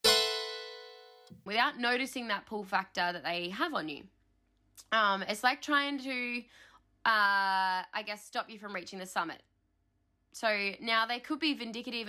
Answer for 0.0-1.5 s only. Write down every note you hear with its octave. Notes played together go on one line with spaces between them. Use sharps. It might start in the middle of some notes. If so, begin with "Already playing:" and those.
A4 B4 E5 F#5 C6